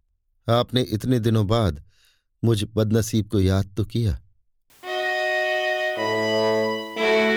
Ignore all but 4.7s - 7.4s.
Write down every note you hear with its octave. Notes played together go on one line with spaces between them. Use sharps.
F#4 D#5
A2 B5
A3 E4 F#4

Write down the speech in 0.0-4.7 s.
आपने इतने दिनों बाद मुझ बदनसीब को याद तो किया?